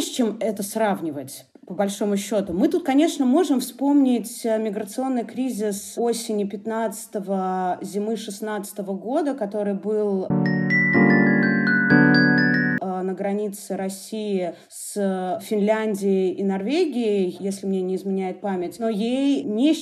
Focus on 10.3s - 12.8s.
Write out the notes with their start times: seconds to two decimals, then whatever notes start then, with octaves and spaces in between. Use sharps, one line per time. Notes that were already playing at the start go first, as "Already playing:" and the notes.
Already playing: D3 F#3 A#3
10.46 A#6
10.70 B6
10.93 D3 G3 A#3 C#4 F4 A#6
11.10 A6
11.27 G#6
11.43 G6
11.67 F#6
11.90 D3 F#3 B3 D4 G#6
12.15 G#6
12.38 A6
12.54 A#6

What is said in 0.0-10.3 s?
с чем это сравнивать по большому счету. Мы тут, конечно, можем вспомнить э, миграционный кризис осени 15-го, зимы 16 -го года, который был